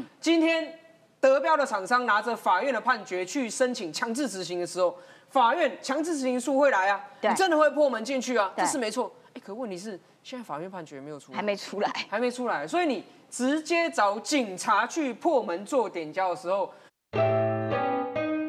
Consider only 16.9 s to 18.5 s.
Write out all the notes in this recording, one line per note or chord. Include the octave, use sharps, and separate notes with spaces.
A2 G4 E5
B3 C#4 G4
D#4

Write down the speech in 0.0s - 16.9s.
今天得标的厂商拿着法院的判决去申请强制执行的时候，法院强制执行书会来啊，你真的会破门进去啊，对这是没错。哎，可问题是现在法院判决没有出来，还没出来，还没出来，所以你直接找警察去破门做点交的时候，